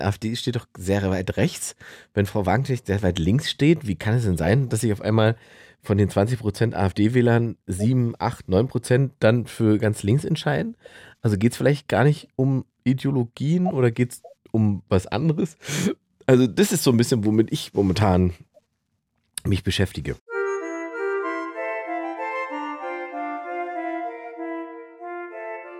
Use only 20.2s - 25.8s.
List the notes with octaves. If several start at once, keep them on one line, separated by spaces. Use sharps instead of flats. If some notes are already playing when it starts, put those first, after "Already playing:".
G4 A#4 F6
E6
E4 E6
G4 A#4 F6
E4 C6
A4 C5 E5
E4 F5
G5
A4 C5 A5
C6
D4 A#5
F4 C5 G5
D4 F5
F4 C5
E4
A#4
E4
A#4
F4 F5
A4 C5 E5
F4 D5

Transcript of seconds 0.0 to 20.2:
AfD steht doch sehr weit rechts. Wenn Frau Wagenknecht sehr weit links steht, wie kann es denn sein, dass sich auf einmal von den 20% AfD-Wählern 7, 8, 9% dann für ganz links entscheiden? Also geht es vielleicht gar nicht um Ideologien oder geht es um was anderes? Also das ist so ein bisschen, womit ich momentan mich beschäftige.